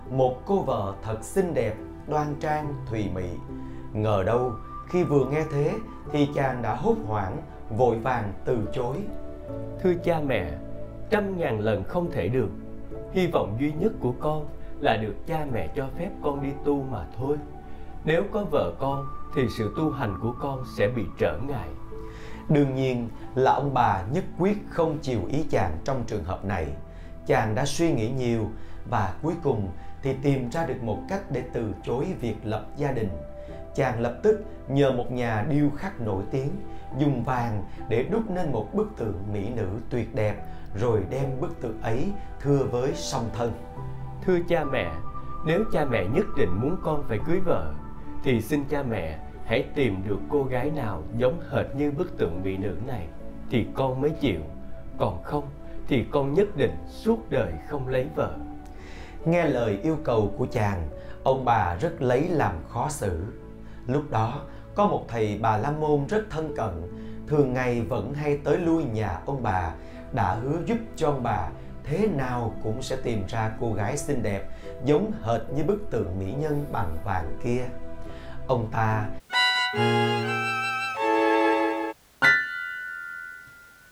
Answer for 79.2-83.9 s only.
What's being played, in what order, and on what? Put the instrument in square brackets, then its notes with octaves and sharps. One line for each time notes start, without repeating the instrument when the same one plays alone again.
[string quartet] F#5 B5 F6
A#2 G#4 G#5 F6
G5 E6
E4 G#4 A4 C#5 A5
[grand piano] F6 F#6 A6 B6